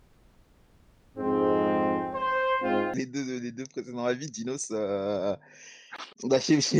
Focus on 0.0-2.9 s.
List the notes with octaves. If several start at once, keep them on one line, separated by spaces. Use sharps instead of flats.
F2 G#2 G#3 C4
C5
G#2 C4 F4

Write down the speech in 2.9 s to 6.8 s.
les, deux, les deux précédents avis, Dinos, bah, je sais